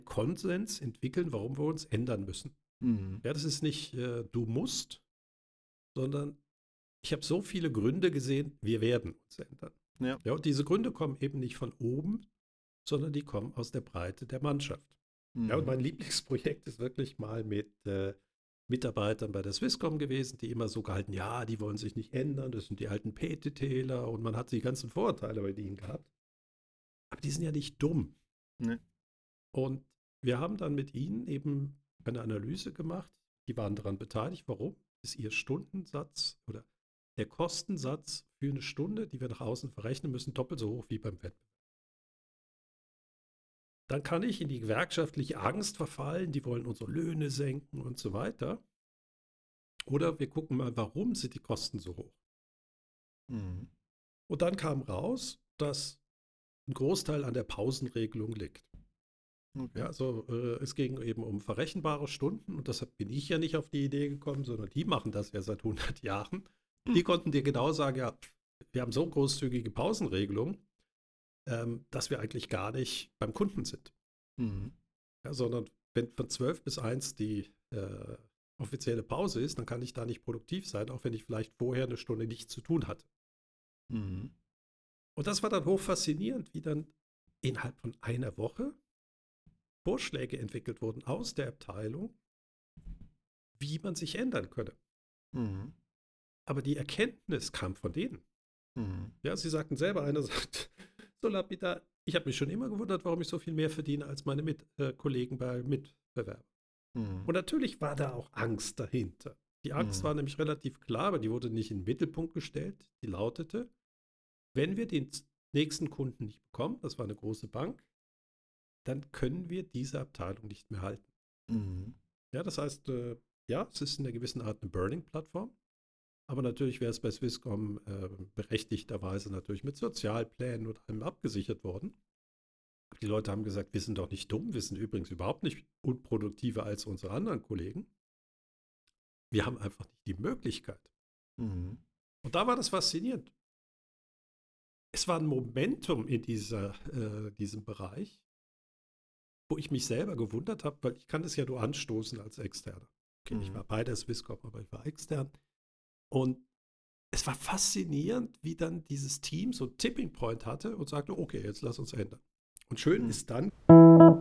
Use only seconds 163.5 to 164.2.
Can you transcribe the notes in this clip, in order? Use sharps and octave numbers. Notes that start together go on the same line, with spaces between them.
E3 E4
E4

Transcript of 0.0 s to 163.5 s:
Konsens entwickeln, warum wir uns ändern müssen. Mhm. Ja, das ist nicht äh, du musst, sondern ich habe so viele Gründe gesehen, wir werden uns ändern. Ja. ja, und diese Gründe kommen eben nicht von oben, sondern die kommen aus der Breite der Mannschaft. Mhm. Ja, und mein Lieblingsprojekt ist wirklich mal mit äh, Mitarbeitern bei der Swisscom gewesen, die immer so gehalten, ja, die wollen sich nicht ändern, das sind die alten PT-Täler und man hat die ganzen Vorurteile bei denen gehabt. Aber die sind ja nicht dumm. Nee. Und wir haben dann mit ihnen eben eine Analyse gemacht. Die waren daran beteiligt. Warum? Ist ihr Stundensatz oder der Kostensatz für eine Stunde, die wir nach außen verrechnen müssen, doppelt so hoch wie beim Wettbewerb. Dann kann ich in die gewerkschaftliche Angst verfallen, die wollen unsere Löhne senken und so weiter. Oder wir gucken mal, warum sind die Kosten so hoch? Mhm. Und dann kam raus, dass ein Großteil an der Pausenregelung liegt. Okay. Ja, also äh, es ging eben um verrechenbare Stunden und deshalb bin ich ja nicht auf die Idee gekommen, sondern die machen das ja seit 100 Jahren. Die konnten dir genau sagen, ja, wir haben so großzügige Pausenregelungen, ähm, dass wir eigentlich gar nicht beim Kunden sind. Mhm. Ja, sondern wenn von 12 bis 1 die äh, offizielle Pause ist, dann kann ich da nicht produktiv sein, auch wenn ich vielleicht vorher eine Stunde nichts zu tun hatte. Mhm. Und das war dann hoch faszinierend, wie dann innerhalb von einer Woche Vorschläge entwickelt wurden aus der Abteilung, wie man sich ändern könne. Mhm. Aber die Erkenntnis kam von denen. Mhm. Ja, sie sagten selber, einer sagt, so lapidar, ich habe mich schon immer gewundert, warum ich so viel mehr verdiene als meine äh, Kollegen bei Mitbewerbern. Mhm. Und natürlich war da auch Angst dahinter. Die Angst Mhm. war nämlich relativ klar, aber die wurde nicht in den Mittelpunkt gestellt. Die lautete, wenn wir den nächsten Kunden nicht bekommen, das war eine große Bank, dann können wir diese Abteilung nicht mehr halten. Mhm. Ja, das heißt, äh, ja, es ist in einer gewissen Art eine Burning-Plattform, Aber natürlich wäre es bei Swisscom äh, berechtigterweise natürlich mit Sozialplänen und allem abgesichert worden. Die Leute haben gesagt, wir sind doch nicht dumm, wir sind übrigens überhaupt nicht unproduktiver als unsere anderen Kollegen. Wir haben einfach nicht die Möglichkeit. Mhm. Und da war das faszinierend. Es war ein Momentum in dieser, äh, diesem Bereich, wo ich mich selber gewundert habe, weil ich kann das ja nur anstoßen als Externer. Okay, mhm. Ich war bei der Swisscom, aber ich war extern. Und es war faszinierend, wie dann dieses Team so einen Tipping Point hatte und sagte, okay, jetzt lass uns ändern. Und schön mhm. ist dann